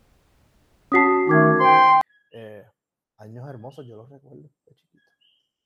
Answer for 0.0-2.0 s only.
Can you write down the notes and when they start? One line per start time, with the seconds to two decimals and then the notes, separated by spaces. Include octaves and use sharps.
0.92 C#4 F#4 A5 D#6 B6 C7
1.27 D#3 A3 D#4 D6 G#6
1.60 C5 G5 C6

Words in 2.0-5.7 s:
eh, años hermosos, yo los recuerdo de chiquito.